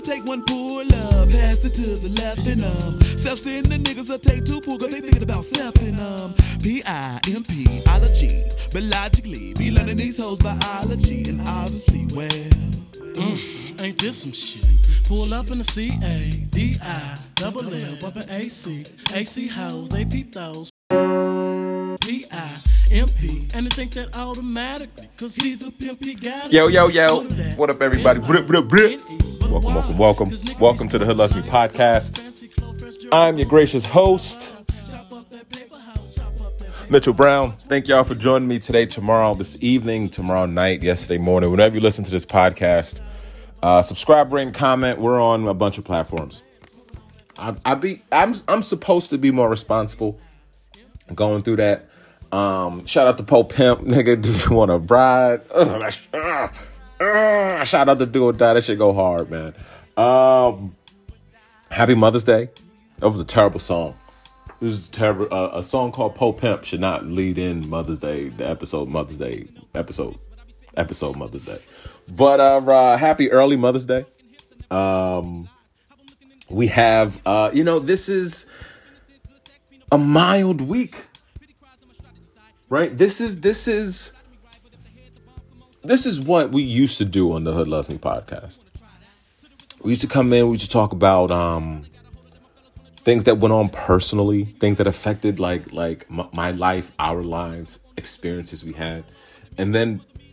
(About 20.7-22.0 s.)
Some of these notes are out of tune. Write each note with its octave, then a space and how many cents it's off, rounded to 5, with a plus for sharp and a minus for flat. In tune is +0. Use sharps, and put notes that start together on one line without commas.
F#3 +10 C#4 +0